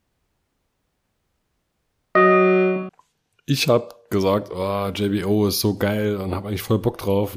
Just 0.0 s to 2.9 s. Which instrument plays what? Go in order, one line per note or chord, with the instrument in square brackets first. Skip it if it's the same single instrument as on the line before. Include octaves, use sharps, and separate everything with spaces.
[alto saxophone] F#3 [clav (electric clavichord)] D#5